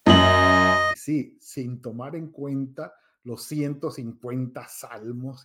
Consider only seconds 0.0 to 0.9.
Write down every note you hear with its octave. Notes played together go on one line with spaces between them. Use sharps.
F#2 D#5 F#7